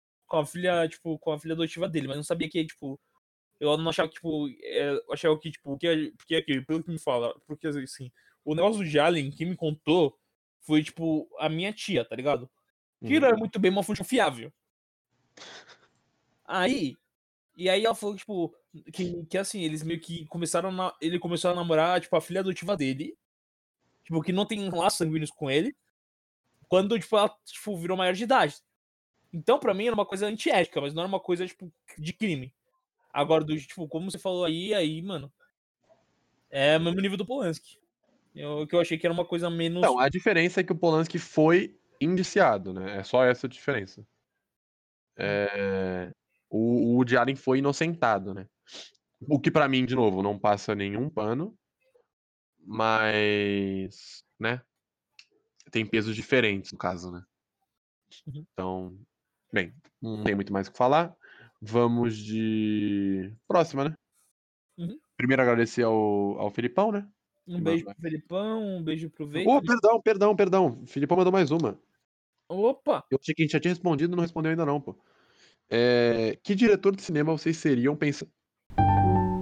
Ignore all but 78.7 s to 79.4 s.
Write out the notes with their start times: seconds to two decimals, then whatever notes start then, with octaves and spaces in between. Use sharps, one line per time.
78.78 G1 G5
78.88 A5
78.97 G5
79.03 F#3
79.15 A5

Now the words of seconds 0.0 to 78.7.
com a filha, tipo, com a filha adotiva dele, mas não sabia que, tipo, eu não achava que, tipo, é, achava que, tipo, que, porque aqui, pelo que me fala, porque assim, o negócio do Allen, que me contou, foi, tipo, a minha tia, tá ligado? Que não era muito bem uma fonte confiável. Aí, e aí ela falou, tipo, que, que assim, eles meio que começaram na- ele começou a namorar, tipo, a filha adotiva dele, tipo, que não tem laços sanguíneos com ele, quando, tipo, ela, tipo, virou maior de idade. Então, pra mim, era uma coisa antiética, mas não era uma coisa, tipo, de crime. Agora, do, tipo, como você falou aí, aí, mano, é o mesmo nível do Polanski. Eu, que eu achei que era uma coisa menos... Não, a diferença é que o Polanski foi indiciado, né? É só essa a diferença. É, O, o Allen foi inocentado, né? O que pra mim, de novo, não passa nenhum pano, mas, né? Tem pesos diferentes no caso, né? Uhum. Então, bem, não tem muito mais o que falar. Vamos de próxima, né? Uhum. Primeiro agradecer ao, ao Felipão, né? Um beijo pro Felipão, um beijo pro Veiga. Oh, perdão, perdão, perdão. O Filipão mandou mais uma. Opa! Eu achei que a gente já tinha respondido, não respondeu ainda não, pô. É, que diretor de cinema vocês seriam pensa-